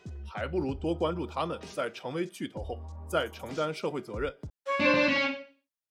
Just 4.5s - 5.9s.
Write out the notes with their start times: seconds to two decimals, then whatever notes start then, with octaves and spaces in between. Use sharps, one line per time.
4.66 C#5
4.80 D4
4.85 C5
4.94 D4
5.03 C#4 C#5